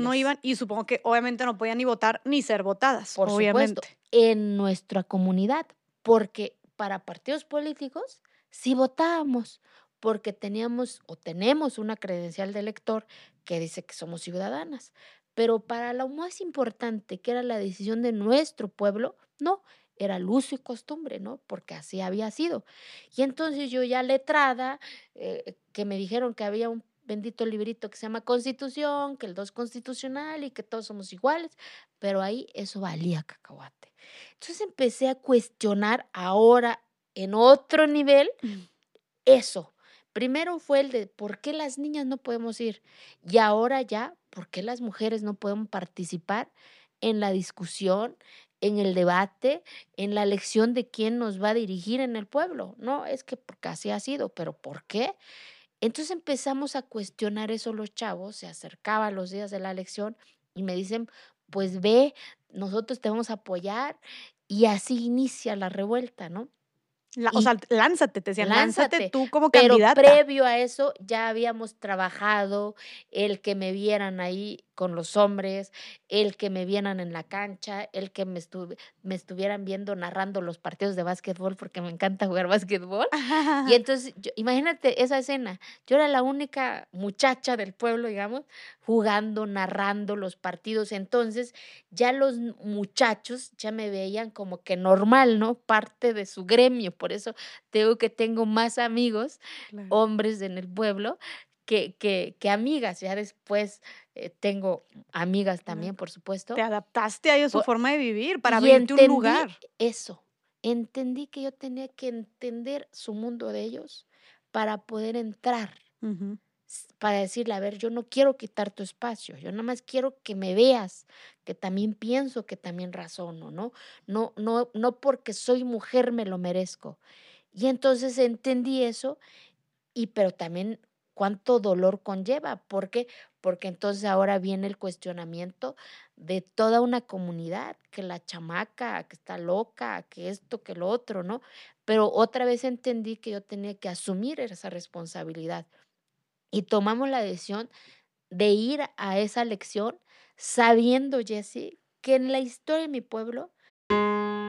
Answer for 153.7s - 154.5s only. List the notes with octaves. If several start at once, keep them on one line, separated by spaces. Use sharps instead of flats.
G#3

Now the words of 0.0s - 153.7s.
No iban, y supongo que obviamente no podían ni votar ni ser votadas, Por obviamente. Supuesto, en nuestra comunidad, porque para partidos políticos sí votábamos, porque teníamos o tenemos una credencial de elector que dice que somos ciudadanas. Pero para lo más importante, que era la decisión de nuestro pueblo, no, era el uso y costumbre, ¿no? Porque así había sido. Y entonces yo ya letrada, eh, que me dijeron que había un bendito librito que se llama Constitución, que el dos constitucional y que todos somos iguales, pero ahí eso valía cacahuate. Entonces empecé a cuestionar ahora en otro nivel mm. eso. Primero fue el de por qué las niñas no podemos ir y ahora ya, por qué las mujeres no podemos participar en la discusión, en el debate, en la elección de quién nos va a dirigir en el pueblo. No, es que porque así ha sido, pero ¿por qué? Entonces empezamos a cuestionar eso los chavos, se acercaban los días de la elección y me dicen, pues ve, nosotros te vamos a apoyar y así inicia la revuelta, ¿no? o sea, lánzate, te decían, lánzate, tú como candidata. Pero previo a eso ya habíamos trabajado el que me vieran ahí con los hombres, el que me vieran en la cancha, el que me, me estuvieran viendo narrando los partidos de básquetbol, porque me encanta jugar básquetbol. y entonces, imagínate esa escena. Yo era la única muchacha del pueblo, digamos, jugando, narrando los partidos. Entonces, ya los muchachos ya me veían como que normal, ¿no? Parte de su gremio. Por eso tengo que tengo más amigos, hombres en el pueblo, que, que, que, amigas. Ya después eh, tengo amigas también, por supuesto. Te adaptaste a su forma de vivir para abrirte un lugar. Eso. Entendí que yo tenía que entender su mundo de ellos para poder entrar. Para decirle, a ver, yo no quiero quitar tu espacio, yo nada más quiero que me veas, que también pienso, que también razono, ¿no? No, no, no porque soy mujer me lo merezco. Y entonces entendí eso, y pero también cuánto dolor conlleva. ¿Por qué? Porque entonces ahora viene el cuestionamiento de toda una comunidad, que la chamaca, que está loca, que esto, que lo otro, ¿no? Pero otra vez entendí que yo tenía que asumir esa responsabilidad. Y tomamos la decisión de ir a esa lección sabiendo, Jesse, que en la historia de mi pueblo